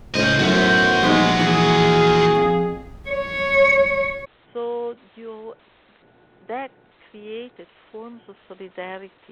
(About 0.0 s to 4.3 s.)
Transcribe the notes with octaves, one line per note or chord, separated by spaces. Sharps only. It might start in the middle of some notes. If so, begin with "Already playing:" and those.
C#2 A2 C#4 C5 D#5
B1 F#2 A2 F#4 E5
A#1 G3 G#3 B3 D#4
E3 G#4
F2
C#5